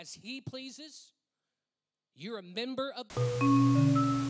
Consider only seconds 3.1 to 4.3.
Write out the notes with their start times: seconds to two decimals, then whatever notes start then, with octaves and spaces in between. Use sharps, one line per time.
3.17 B2
3.41 C#4
3.75 D3
3.95 E6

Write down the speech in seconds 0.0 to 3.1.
as He pleases. You're a member of